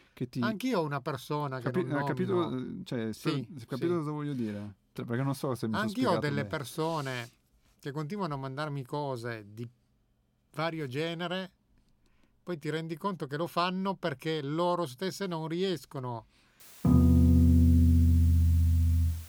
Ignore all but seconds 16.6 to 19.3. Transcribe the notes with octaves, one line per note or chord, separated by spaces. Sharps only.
E2 C3 F3 B3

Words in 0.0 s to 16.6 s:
che ti... Anch'io ho una persona che Capi- non capito, cioè, Sì, hai capito sì. cosa voglio dire? Cioè, perché non so se mi sono Anch'io ho delle bene. persone che continuano a mandarmi cose di vario genere, poi ti rendi conto che lo fanno perché loro stesse non riescono